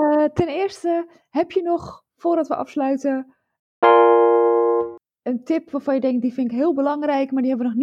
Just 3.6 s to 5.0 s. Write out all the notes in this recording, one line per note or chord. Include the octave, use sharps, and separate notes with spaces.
F4 A#4 D5 G#5 C6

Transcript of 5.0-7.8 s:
een tip waarvan je denkt, die vind ik heel belangrijk, maar die hebben we nog